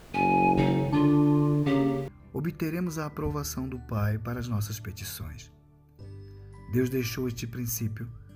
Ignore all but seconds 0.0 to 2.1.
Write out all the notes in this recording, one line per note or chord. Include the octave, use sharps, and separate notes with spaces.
F#1 G#5
G#1 C#3 D#4
D3 D4 F4
C#3 A#3 C#4 G4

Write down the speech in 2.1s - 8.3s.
obteremos a aprovação do Pai para as nossas petições. Deus deixou este princípio